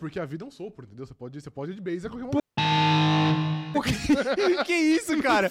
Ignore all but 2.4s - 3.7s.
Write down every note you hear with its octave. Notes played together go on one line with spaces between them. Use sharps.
D#3 A5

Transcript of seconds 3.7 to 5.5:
Pô, que, que isso, cara?